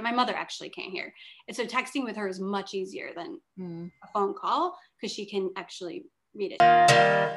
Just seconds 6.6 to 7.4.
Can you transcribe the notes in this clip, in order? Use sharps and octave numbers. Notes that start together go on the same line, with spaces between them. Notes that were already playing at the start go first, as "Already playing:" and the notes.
Already playing: D#3 A#3 F4
D#3 G3 A#3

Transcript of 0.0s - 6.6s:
And my mother actually can't hear. And so texting with her is much easier than mm. a phone call because she can actually read it.